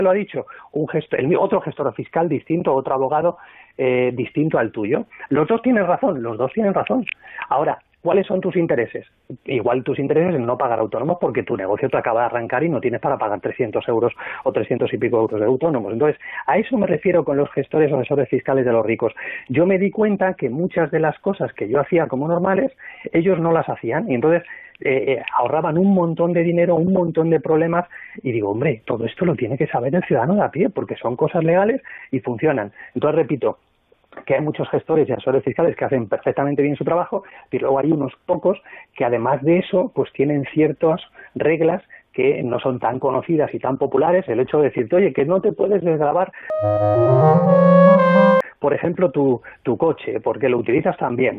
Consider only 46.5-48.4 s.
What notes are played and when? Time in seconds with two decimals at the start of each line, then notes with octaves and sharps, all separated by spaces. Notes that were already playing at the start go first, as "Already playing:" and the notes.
Already playing: D#5
46.61 G#2
46.78 G#2
46.96 A#2
47.07 C3
47.21 D#3
47.34 F3
47.47 F3 C#5
47.87 G3
47.98 F3 C5
48.15 G3